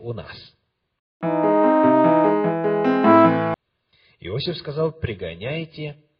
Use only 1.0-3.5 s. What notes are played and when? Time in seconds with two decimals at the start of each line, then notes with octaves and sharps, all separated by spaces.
1.23 E3 D#4
1.43 G#3
1.64 C4
1.83 C3
2.04 E3
2.24 G#3
2.44 E3
2.64 G#3
2.84 C4
3.04 A2 E4
3.25 E3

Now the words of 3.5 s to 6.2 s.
Иосиф сказал, пригоняйте